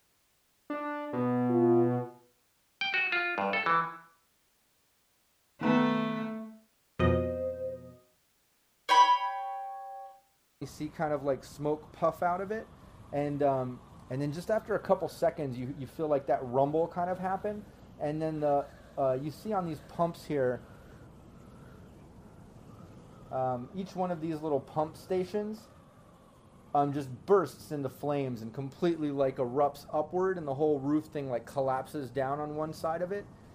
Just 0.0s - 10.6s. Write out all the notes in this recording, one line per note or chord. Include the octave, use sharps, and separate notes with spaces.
D4
B2
F4
G5
F#4
F4
G2
A4
E3
D#3 A3 B3 A#5
F2 B2 C5 D#5
C#5 G5 B5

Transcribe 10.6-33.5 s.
You see kind of like smoke puff out of it, and um, and then just after a couple seconds, you you feel like that rumble kind of happen, and then the uh, you see on these pumps here. Um, each one of these little pump stations um, just bursts into flames and completely like erupts upward, and the whole roof thing like collapses down on one side of it,